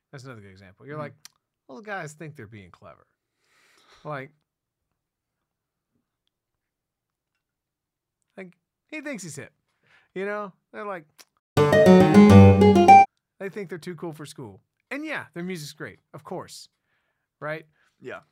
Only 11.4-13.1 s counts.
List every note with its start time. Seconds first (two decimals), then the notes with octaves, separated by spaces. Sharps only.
11.57 D3
11.72 D#5
11.86 F#3
12.00 D#3
12.14 G#3
12.29 G2
12.61 G#4
12.75 F4
12.88 G5